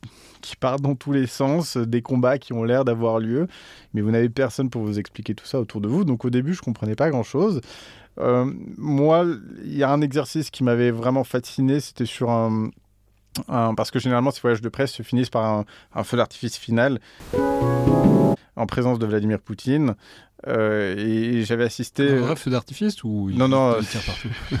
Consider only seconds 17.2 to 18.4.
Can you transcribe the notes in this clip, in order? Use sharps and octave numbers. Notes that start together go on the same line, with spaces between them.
C#4 G#4 B4
B2 F4 C#5
D#3 C4 D4 E4 G#4
D3 F#3 G3 A3 C4 C#4